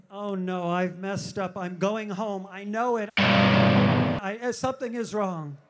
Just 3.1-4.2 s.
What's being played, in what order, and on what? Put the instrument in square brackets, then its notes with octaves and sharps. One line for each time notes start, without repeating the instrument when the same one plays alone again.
[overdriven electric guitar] B1 G2